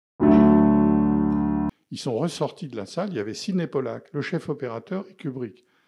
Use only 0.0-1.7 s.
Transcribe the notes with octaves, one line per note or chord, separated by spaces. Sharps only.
D2 D3 F#3 A3